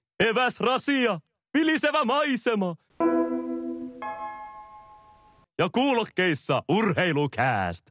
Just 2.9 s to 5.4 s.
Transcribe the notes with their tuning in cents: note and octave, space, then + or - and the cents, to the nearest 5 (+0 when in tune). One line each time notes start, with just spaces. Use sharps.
C4 -45 E4 +20 B4 +0
E5 +0 G#5 +30 C6 +40